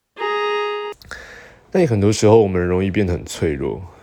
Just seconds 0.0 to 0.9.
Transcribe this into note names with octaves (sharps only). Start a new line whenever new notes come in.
G#4 A#5